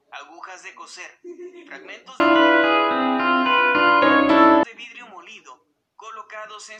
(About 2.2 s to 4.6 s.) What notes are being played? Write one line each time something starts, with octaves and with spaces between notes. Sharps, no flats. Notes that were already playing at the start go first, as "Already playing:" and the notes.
Already playing: D4 E4 F4
B4
G#4
C4
F4
B4
D4 F4
C#4 D#4 C#5
D4 E4 A4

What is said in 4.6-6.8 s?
de vidrio molido colocados en